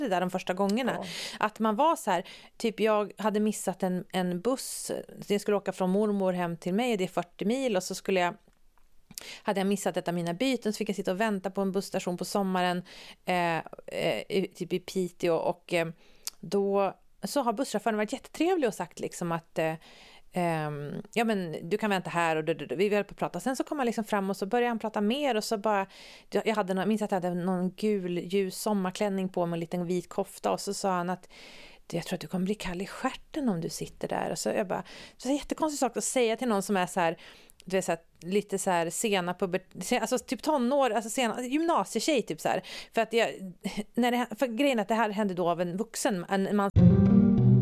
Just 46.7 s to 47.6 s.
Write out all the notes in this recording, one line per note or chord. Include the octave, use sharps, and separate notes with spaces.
G2 B2 F3 F#3
G3
G3 A#3
B2